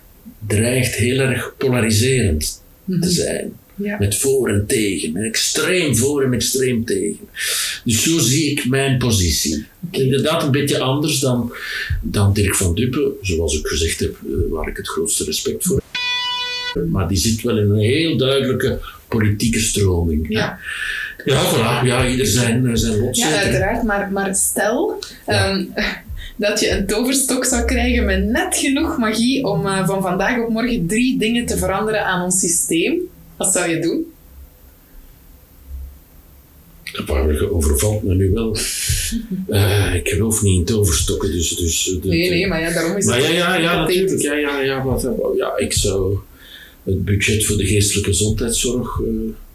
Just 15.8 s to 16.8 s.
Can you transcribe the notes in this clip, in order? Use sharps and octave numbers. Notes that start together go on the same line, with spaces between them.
B4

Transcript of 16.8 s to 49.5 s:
heb. Maar die zit wel in een heel duidelijke politieke stroming. Ja. Ja, voilà. Ja, ieder zijn, zijn lot Ja, uiteraard, maar, maar stel Ja. ehm, dat je een toverstok zou krijgen met net genoeg magie om eh, van vandaag op morgen drie dingen te veranderen aan ons systeem. Wat zou je doen? Dat overvalt me nu wel. Eh, ik geloof niet in toverstokken, dus... dus Nee, nee, maar ja, daarom is Maar het... ja, ja, ja, dat natuurlijk. Ja, ja, ja, wat, ja, ik zou het budget voor de geestelijke gezondheidszorg eh,